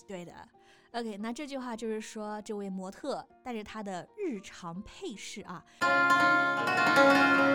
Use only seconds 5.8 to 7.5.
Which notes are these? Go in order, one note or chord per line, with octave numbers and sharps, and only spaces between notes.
C#3 G#3 F4
F4
D#4
A#2 G#3
F#4
F4
D#4
C#4
F4 F#4
C#3 F#3